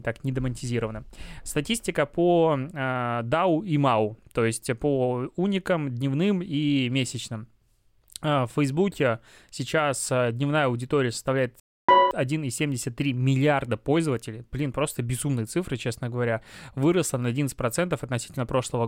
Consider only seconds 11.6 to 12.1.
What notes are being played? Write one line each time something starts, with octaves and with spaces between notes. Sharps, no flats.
F#4 C#5 B5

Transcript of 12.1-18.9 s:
1,73 миллиарда пользователей. Блин, просто безумные цифры, честно говоря. Выросла на 11% относительно прошлого